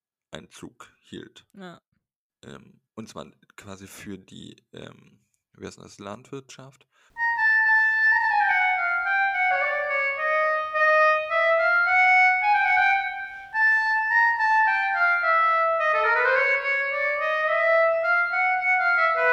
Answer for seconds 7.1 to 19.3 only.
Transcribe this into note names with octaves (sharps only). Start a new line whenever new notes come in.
A#5
A5
A5
A#5
A5
G#5
G5
F#5
F5
G5
F#5
C#5
D5
C#5
D#5
D#5
E5
F5
F#5
G#5
G5
F#5
G5
A5
A#5
A5
G5
F5
E5
D#5
A4
A#4
B4
C5
C#5
C#5
D5
D#5
D#5
E5
F5
F#5
F#5
F5
E5
B4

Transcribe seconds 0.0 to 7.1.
Einzug hielt. Ja. Ähm, und zwar quasi für die, ähm, wie heißt das, Landwirtschaft